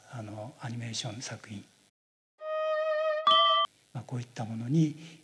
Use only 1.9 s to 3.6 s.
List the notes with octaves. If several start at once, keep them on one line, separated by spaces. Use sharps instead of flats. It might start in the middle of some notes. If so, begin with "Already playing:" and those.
D#5
E5 D6 G7